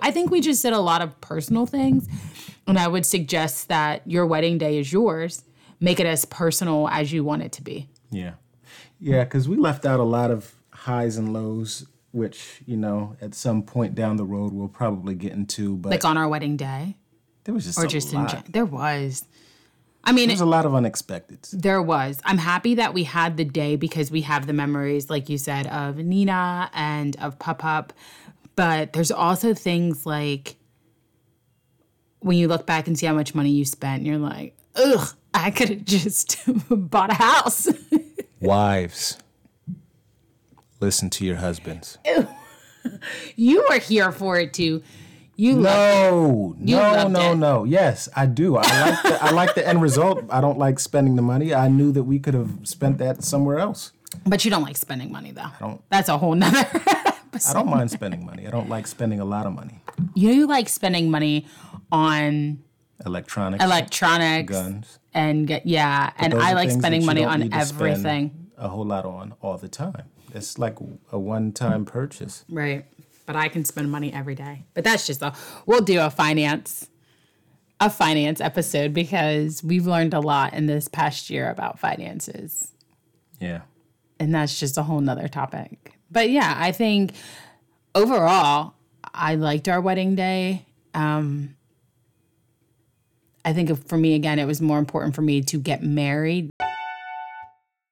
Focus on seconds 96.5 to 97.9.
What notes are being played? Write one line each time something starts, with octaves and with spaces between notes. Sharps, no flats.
F#5 A5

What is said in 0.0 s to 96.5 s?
I think we just did a lot of personal things. And I would suggest that your wedding day is yours. Make it as personal as you want it to be. Yeah. Yeah, because we left out a lot of highs and lows, which, you know, at some point down the road we'll probably get into. But Like on our wedding day there was just or just in gen- there was. I mean, There's a lot of unexpected. There was. I'm happy that we had the day because we have the memories, like you said, of Nina and of Pup Up. But there's also things like when you look back and see how much money you spent, you're like, ugh, I could have just bought a house. Wives, listen to your husbands. you were here for it too. You No, no, loved no, it. no. Yes, I do. I like the, I like the end result. I don't like spending the money. I knew that we could have spent that somewhere else. but you don't like spending money though. I don't. That's a whole nother. I don't mind spending money. I don't like spending a lot of money. you like spending money on Electronics, electronics guns. and get yeah, and I like spending money on need to spend everything. A whole lot on all the time. It's like a one-time purchase. Right. But I can spend money every day. But that's just a we'll do a finance a finance episode because we've learned a lot in this past year about finances. Yeah. And that's just a whole nother topic. But yeah, I think overall I liked our wedding day. Um I think for me again it was more important for me to get married